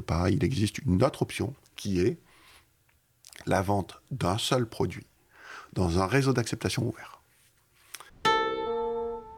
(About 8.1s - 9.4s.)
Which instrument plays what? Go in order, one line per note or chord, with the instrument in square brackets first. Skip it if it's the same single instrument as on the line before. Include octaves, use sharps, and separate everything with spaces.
[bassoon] C2 [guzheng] A4
[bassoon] A#3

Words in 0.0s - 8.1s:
pas. Il existe une autre option qui est la vente d'un seul produit dans un réseau d'acceptation ouvert.